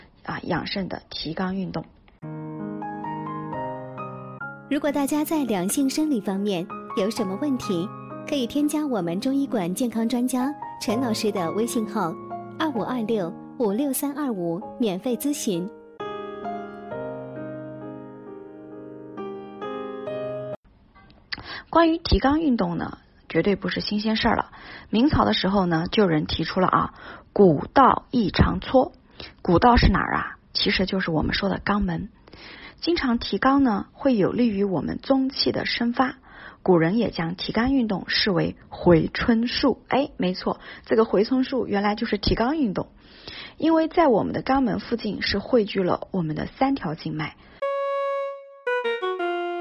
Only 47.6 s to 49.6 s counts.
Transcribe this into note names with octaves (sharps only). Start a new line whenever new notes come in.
C#5
B4
A#4
F#4
F4